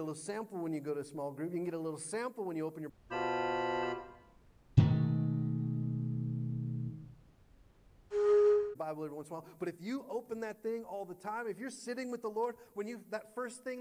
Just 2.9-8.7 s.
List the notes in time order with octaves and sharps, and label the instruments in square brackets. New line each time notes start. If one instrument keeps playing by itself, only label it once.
[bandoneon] B2 F4 B5 [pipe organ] G4 C5 A5
[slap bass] B2 D#3 G#3 A3
[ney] G#4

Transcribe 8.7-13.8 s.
Bible every once in a while. But if you open that thing all the time, if you're sitting with the Lord, when you that first thing